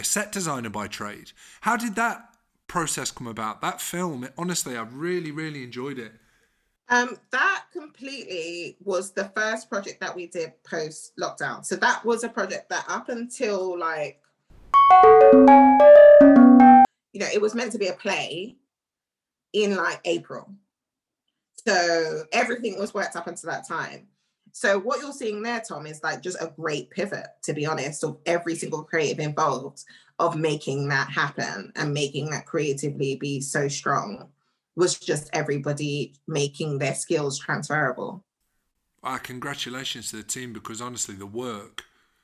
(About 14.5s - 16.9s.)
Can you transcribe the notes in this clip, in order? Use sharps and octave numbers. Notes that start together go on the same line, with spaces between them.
C#6
F#5
A4
C#5
C4
G#5
D5
D#5
C#4
B3
G5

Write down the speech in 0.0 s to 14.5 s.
set designer by trade. How did that process come about? That film, honestly, I really really enjoyed it. Um, that completely was the first project that we did post lockdown. So that was a project that up until like,